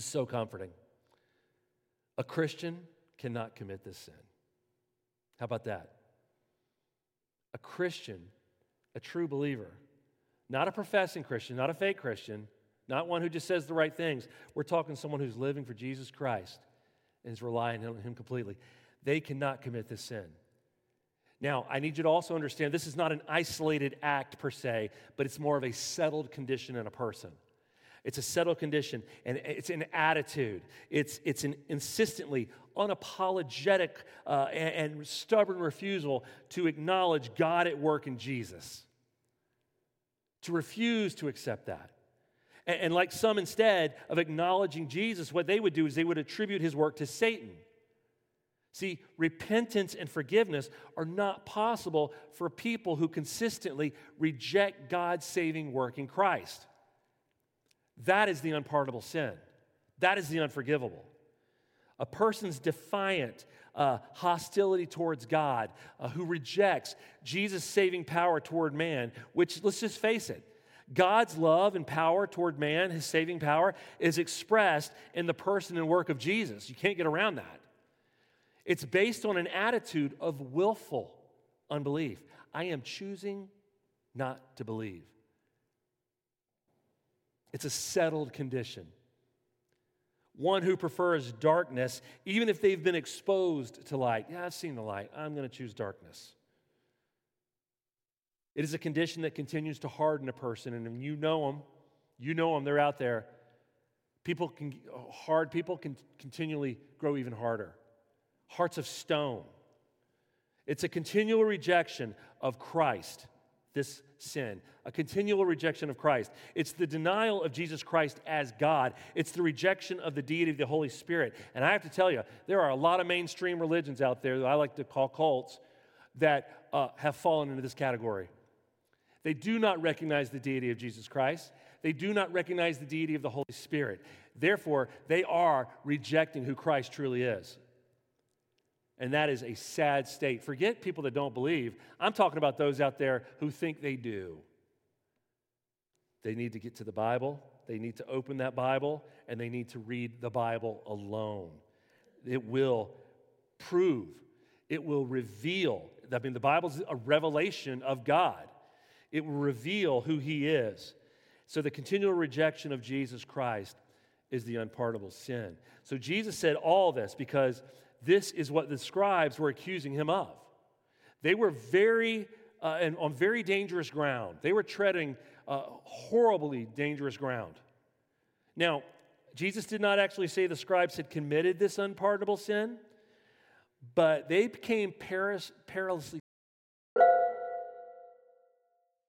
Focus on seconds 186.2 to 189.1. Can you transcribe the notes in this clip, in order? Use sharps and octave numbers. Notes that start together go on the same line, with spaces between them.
B4 C5 F5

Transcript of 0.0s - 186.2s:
so comforting. A Christian cannot commit this sin. How about that? A Christian, a true believer, not a professing Christian, not a fake Christian, not one who just says the right things. We're talking someone who's living for Jesus Christ and is relying on Him completely. They cannot commit this sin. Now, I need you to also understand this is not an isolated act per se, but it's more of a settled condition in a person. It's a settled condition and it's an attitude. It's, it's an insistently unapologetic uh, and, and stubborn refusal to acknowledge God at work in Jesus, to refuse to accept that. And, and like some, instead of acknowledging Jesus, what they would do is they would attribute his work to Satan. See, repentance and forgiveness are not possible for people who consistently reject God's saving work in Christ. That is the unpardonable sin. That is the unforgivable. A person's defiant uh, hostility towards God, uh, who rejects Jesus' saving power toward man, which, let's just face it, God's love and power toward man, his saving power, is expressed in the person and work of Jesus. You can't get around that. It's based on an attitude of willful unbelief. I am choosing not to believe. It's a settled condition. One who prefers darkness, even if they've been exposed to light. Yeah, I've seen the light. I'm going to choose darkness. It is a condition that continues to harden a person, and you know them, you know them, they're out there. People can, hard people can continually grow even harder. Hearts of stone. It's a continual rejection of Christ this sin, a continual rejection of Christ. It's the denial of Jesus Christ as God, it's the rejection of the deity of the Holy Spirit. And I have to tell you, there are a lot of mainstream religions out there that I like to call cults that uh, have fallen into this category. They do not recognize the deity of Jesus Christ. They do not recognize the deity of the Holy Spirit. Therefore, they are rejecting who Christ truly is. And that is a sad state. Forget people that don't believe. I'm talking about those out there who think they do. They need to get to the Bible, they need to open that Bible, and they need to read the Bible alone. It will prove, it will reveal. I mean, the Bible's a revelation of God, it will reveal who He is. So the continual rejection of Jesus Christ is the unpardonable sin. So Jesus said all this because this is what the scribes were accusing him of. They were very, uh, and on very dangerous ground. They were treading uh, horribly dangerous ground. Now, Jesus did not actually say the scribes had committed this unpardonable sin, but they came perilously